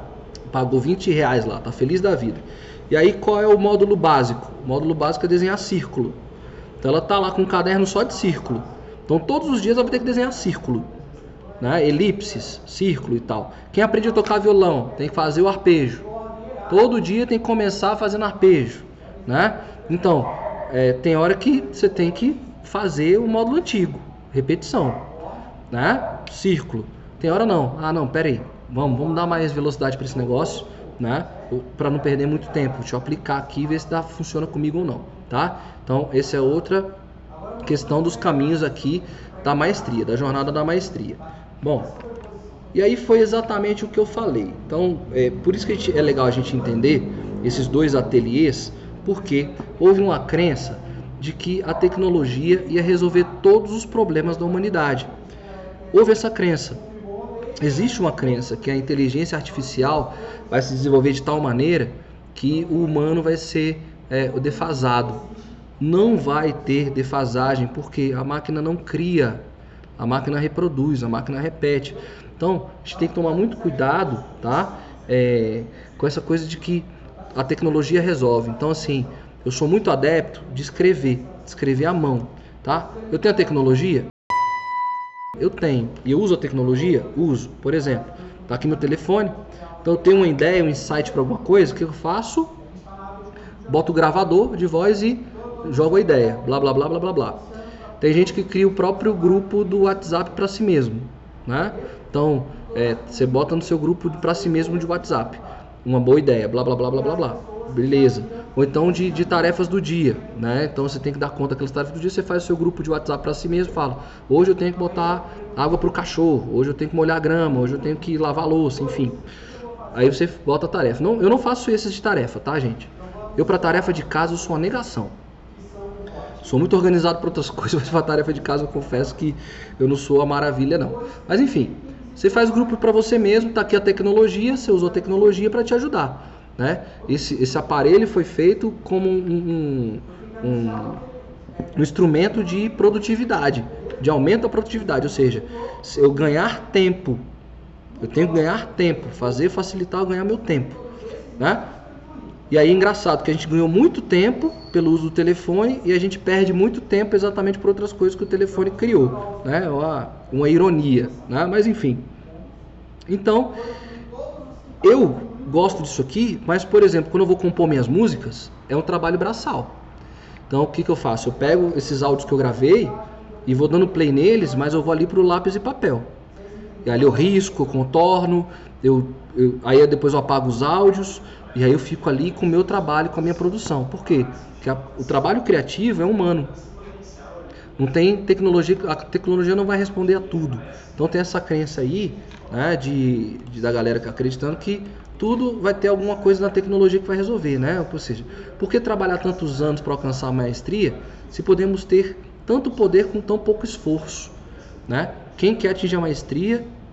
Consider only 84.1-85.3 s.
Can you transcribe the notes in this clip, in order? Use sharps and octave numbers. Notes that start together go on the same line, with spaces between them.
B5